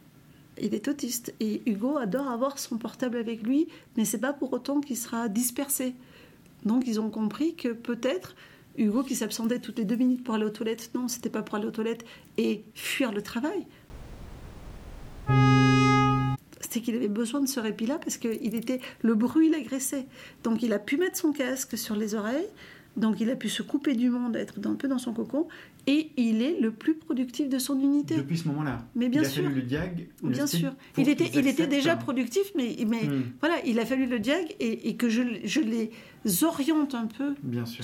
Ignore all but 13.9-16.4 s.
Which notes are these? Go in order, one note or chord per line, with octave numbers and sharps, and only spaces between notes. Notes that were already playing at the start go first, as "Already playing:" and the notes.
C3 G#4